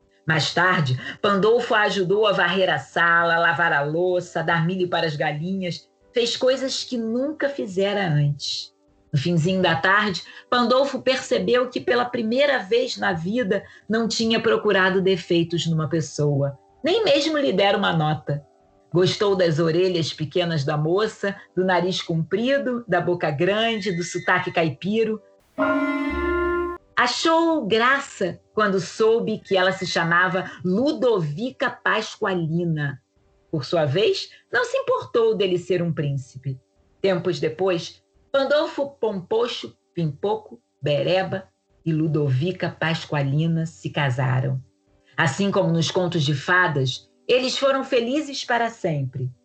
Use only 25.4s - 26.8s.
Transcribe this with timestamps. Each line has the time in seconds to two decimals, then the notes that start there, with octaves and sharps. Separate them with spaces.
25.58 C#4 D4 E4 D#5 C6 F6
26.10 C#2 F4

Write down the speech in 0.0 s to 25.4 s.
Mais tarde, Pandolfo a ajudou a varrer a sala, a lavar a louça, a dar milho para as galinhas. Fez coisas que nunca fizera antes. No finzinho da tarde, Pandolfo percebeu que pela primeira vez na vida não tinha procurado defeitos numa pessoa nem mesmo lhe deram uma nota. Gostou das orelhas pequenas da moça, do nariz comprido, da boca grande, do sotaque caipiro.